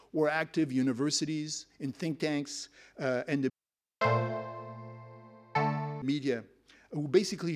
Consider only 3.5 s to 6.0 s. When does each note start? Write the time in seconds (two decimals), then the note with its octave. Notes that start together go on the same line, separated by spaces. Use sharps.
4.01 A#2 A3 C5
5.55 D3 A3 A4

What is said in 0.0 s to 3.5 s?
are active universities, in think tanks, uh, and the